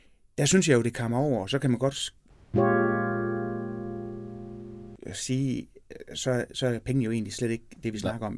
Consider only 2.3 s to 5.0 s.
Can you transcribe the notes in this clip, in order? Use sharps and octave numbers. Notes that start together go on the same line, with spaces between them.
A#2 G#3 F4 G4 C#5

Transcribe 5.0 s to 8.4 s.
sige, øh, så, så er penge jo egentlig slet ikke det, vi snakker om.